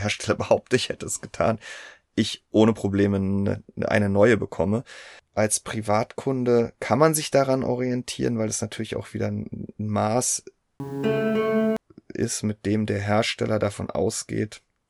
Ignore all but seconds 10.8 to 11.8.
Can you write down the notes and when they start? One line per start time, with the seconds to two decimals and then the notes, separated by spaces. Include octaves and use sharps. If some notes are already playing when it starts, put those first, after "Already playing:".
Already playing: C#3
11.04 A3
11.35 A3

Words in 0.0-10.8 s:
Hersteller behauptet, ich hätte es getan, ich ohne Probleme eine neue bekomme. Als Privatkunde kann man sich daran orientieren, weil es natürlich auch wieder ein Maß